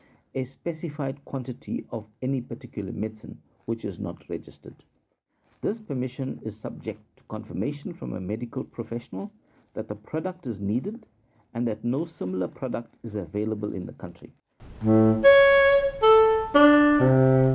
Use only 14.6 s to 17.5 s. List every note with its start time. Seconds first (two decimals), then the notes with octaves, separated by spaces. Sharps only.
14.83 A2
15.24 C#5
16.02 A4
16.55 D4
17.00 C3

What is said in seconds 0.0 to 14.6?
a specified quantity of any particular medicine which is not registered. This permission is subject to confirmation from a medical professional that the product is needed and that no similar product is available in the country.